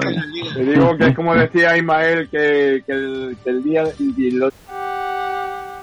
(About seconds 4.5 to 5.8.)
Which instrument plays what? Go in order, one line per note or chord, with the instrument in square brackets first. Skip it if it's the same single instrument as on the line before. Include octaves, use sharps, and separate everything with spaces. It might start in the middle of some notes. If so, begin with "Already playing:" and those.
[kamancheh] G4 F#5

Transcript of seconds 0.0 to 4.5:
Te digo que es como decía Ismael que, que, el, que el día, y lo